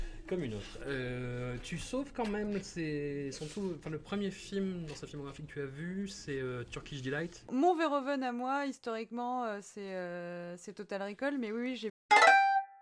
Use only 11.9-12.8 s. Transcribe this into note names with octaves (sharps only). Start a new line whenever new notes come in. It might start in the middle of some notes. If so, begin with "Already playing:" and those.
G#4
A5
E5
G5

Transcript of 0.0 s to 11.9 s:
comme une autre. Euh, tu sauves quand même, c'est surtout, enfin le premier film dans sa filmographie que tu as vu, c'est euh, Turkish Delight. Mon Verhoeven à moi, historiquement, euh, c'est euh, c'est Total Recall, mais oui, oui, j'ai